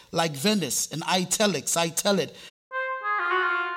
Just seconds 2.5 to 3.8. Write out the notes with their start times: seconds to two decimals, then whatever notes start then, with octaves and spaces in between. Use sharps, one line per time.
2.73 C5
3.03 G#4
3.19 F4
3.31 F#4
3.43 F4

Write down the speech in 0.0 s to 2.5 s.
like Venice and italics. I tell it